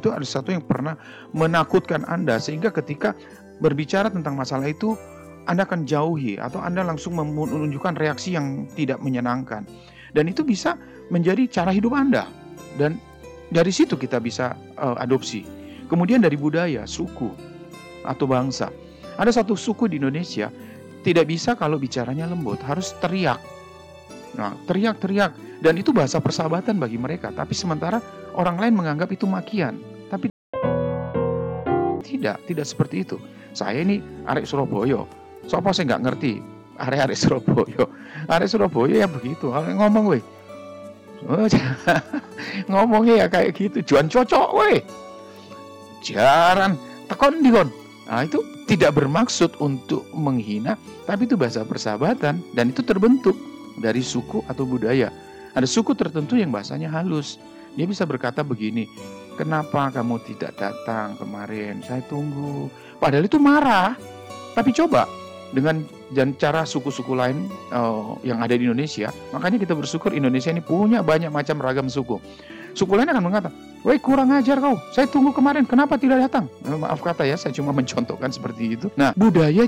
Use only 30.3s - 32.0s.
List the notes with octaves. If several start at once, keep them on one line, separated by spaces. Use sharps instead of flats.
C5
E2 B2 B4 C#5
E2 B2 A#4 C5
F#2 D#3 F4 G4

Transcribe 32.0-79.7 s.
tidak, tidak seperti itu. Saya ini arek Surabaya. Sopo saya nggak ngerti arek-arek Surabaya. Arek Surabaya ya begitu. Ngomong weh. Ngomongnya ya kayak gitu. Juan cocok weh jaran tekon dikon. Nah itu tidak bermaksud untuk menghina tapi itu bahasa persahabatan dan itu terbentuk dari suku atau budaya. Ada suku tertentu yang bahasanya halus. Dia bisa berkata begini kenapa kamu tidak datang kemarin? Saya tunggu. Padahal itu marah. Tapi coba dengan dan cara suku-suku lain uh, yang ada di Indonesia makanya kita bersyukur Indonesia ini punya banyak macam ragam suku. Suku lain akan mengatakan Woi kurang ajar kau, saya tunggu kemarin, kenapa tidak datang? Eh, maaf kata ya, saya cuma mencontohkan seperti itu. Nah, budaya